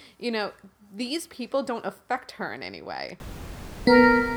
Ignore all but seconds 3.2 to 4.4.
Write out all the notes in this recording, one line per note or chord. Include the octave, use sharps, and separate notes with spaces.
B3 A#4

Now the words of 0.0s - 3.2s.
You know, these people don't affect her in any way.